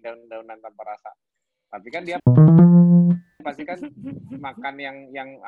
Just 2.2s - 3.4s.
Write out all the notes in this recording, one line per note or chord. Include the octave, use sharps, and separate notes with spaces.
B2
D#3
E3
F3